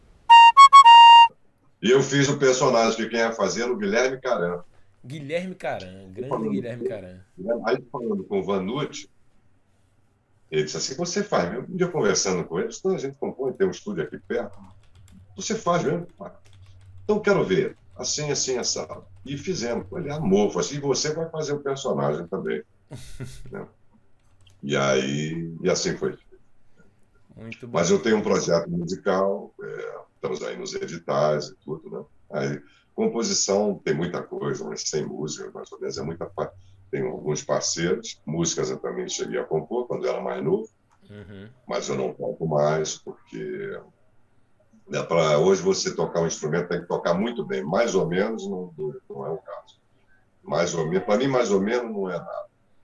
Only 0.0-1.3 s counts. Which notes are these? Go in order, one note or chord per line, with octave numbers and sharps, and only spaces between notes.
A#5
C#6
C#6
A#5